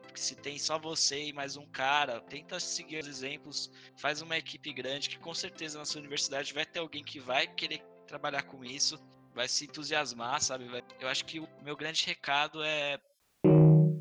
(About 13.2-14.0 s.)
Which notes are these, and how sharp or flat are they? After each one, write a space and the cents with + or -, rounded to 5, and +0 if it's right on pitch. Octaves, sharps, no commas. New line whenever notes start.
D#3 +0 F#3 +0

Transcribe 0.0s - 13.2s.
se tem só você e mais um cara, tenta seguir os exemplos, faz uma equipe grande que com certeza na sua universidade vai ter alguém que vai querer trabalhar com isso, vai se entusiasmar, sabe? Eu acho que o meu grande recado é